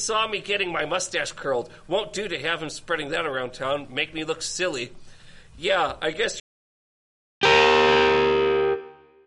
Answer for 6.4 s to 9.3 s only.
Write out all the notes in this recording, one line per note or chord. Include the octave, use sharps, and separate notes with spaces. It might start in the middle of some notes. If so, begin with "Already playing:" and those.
G4 A#4